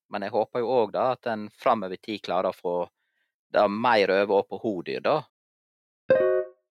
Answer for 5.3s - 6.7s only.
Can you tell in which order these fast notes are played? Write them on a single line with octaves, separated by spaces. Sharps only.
C5 D#5 F#4